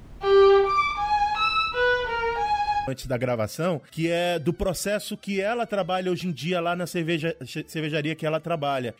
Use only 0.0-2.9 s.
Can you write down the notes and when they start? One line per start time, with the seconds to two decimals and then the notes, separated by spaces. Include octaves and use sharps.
0.22 G4
0.66 D6
0.98 G#5
1.38 E6
1.74 B4
2.07 A#4
2.38 G#5